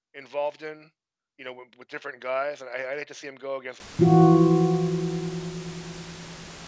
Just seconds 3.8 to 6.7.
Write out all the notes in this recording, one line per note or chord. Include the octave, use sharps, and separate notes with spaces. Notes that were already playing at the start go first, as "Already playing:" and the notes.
E3 F3 F4 F#4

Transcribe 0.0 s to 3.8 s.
involved in, you know, with, with different guys, and I, I'd hate to see him go against